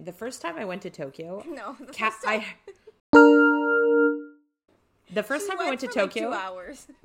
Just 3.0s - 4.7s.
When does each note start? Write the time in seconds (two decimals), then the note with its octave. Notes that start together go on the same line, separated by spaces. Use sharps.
3.13 D4 A#4 F6